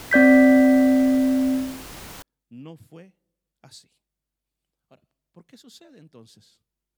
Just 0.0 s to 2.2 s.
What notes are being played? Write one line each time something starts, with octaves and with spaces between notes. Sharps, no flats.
C4 D5 G6 B6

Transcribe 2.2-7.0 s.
no fue así. ¿Por qué sucede entonces?